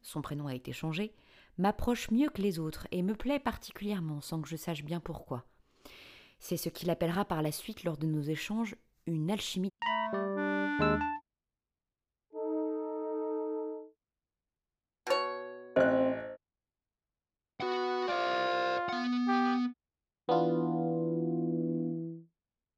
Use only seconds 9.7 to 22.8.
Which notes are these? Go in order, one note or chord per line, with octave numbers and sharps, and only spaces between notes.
A3 A#5 B5
G3 D5
D4
D#2 G#3 E6
A5
D#4 A4
B2 C#5
A1 C4 C5 D#5 F#6
B3 F#4 F#5
F4 C5 D5
B3 F#5
G4
E3 B3 D4 F4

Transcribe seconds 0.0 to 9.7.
son prénom a été changé, m'approche mieux que les autres et me plaît particulièrement sans que je sache bien pourquoi. C'est ce qu'il appellera par la suite lors de nos échanges une alchimie